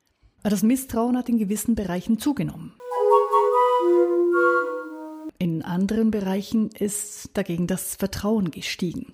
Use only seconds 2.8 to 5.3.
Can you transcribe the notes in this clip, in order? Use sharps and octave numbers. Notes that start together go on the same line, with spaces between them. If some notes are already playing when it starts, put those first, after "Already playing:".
Already playing: B4
G#5 B5
G#4
A#5 C#6
B4
A#5 C#6
B4 B5 D#6
F4
F4
B4 C#6 F6
D#4
D#4